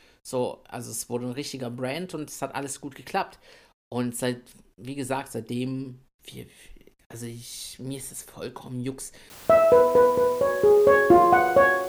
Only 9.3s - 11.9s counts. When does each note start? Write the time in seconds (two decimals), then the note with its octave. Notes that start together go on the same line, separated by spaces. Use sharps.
9.50 E5
9.72 B4
9.95 B4
10.17 B4
10.41 C#5
10.63 G#4
10.87 C#5
11.10 F4
11.33 F#5
11.56 C#5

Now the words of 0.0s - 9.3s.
So, also es wurde ein richtiger Brand und es hat alles gut geklappt. Und seit, wie gesagt, seitdem, wir, also ich, mir ist es vollkommen Jux.